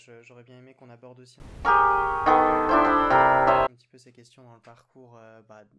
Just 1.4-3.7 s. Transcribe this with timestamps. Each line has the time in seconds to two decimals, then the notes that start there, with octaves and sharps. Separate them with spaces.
1.65 G4 G#4 A#4 C#6
2.26 D#3 B3 A4
2.69 D4 E4 C5
2.85 C5 B5
3.10 C3 A#4 B5
3.47 C5 C#5 D#5 E5